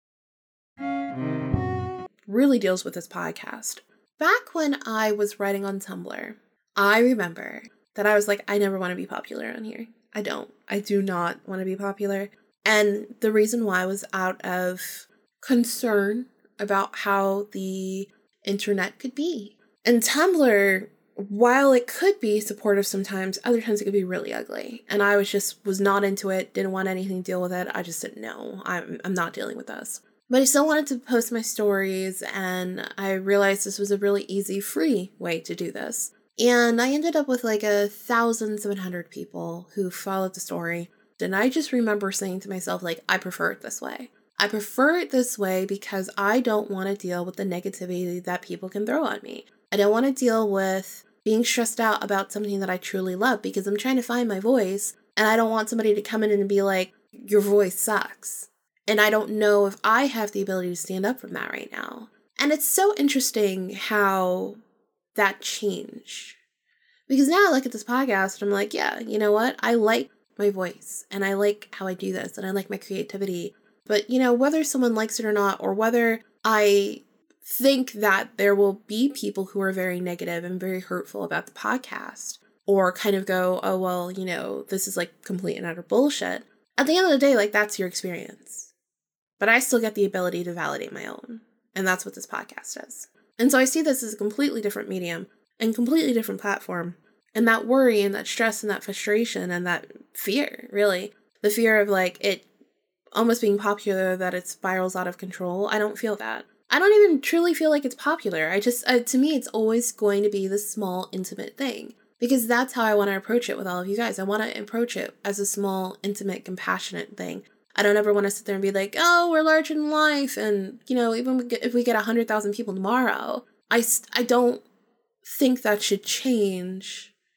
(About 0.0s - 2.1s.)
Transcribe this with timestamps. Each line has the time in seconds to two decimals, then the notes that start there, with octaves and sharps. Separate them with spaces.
0.79 C#4 F5
1.15 C3 D#3
1.53 F#2 A#2 C#4 F#4